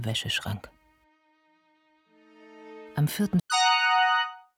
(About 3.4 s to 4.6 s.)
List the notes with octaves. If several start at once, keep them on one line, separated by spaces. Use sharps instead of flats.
F#5 A#5 D#6 F#6